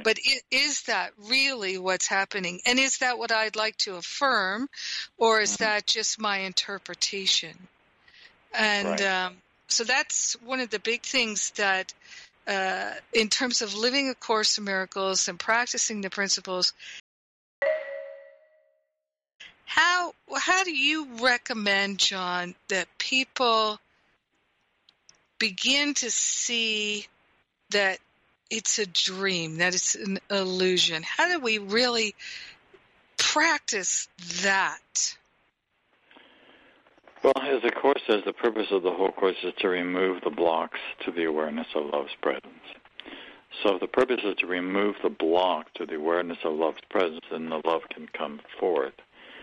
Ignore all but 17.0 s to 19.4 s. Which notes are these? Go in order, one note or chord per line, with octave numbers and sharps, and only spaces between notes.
C#5 D#5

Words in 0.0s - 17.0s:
But it, is that really what's happening? And is that what I'd like to affirm? Or is mm-hmm. that just my interpretation? And right. um, so that's one of the big things that uh, in terms of living a course in miracles and practicing the principles